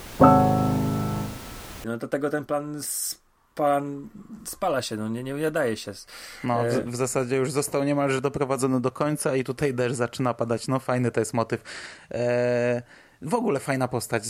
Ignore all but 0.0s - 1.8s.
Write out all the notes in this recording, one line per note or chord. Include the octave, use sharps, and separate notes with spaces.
G#1 C3 C#5 F#5 A5 E6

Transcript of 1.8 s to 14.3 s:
No do tego ten plan pan spala się, no nie, nie ujadaje się. No, w, w, zasadzie już został niemalże doprowadzony do końca i tutaj deszcz zaczyna padać. No fajny to jest motyw. E, w ogóle fajna postać.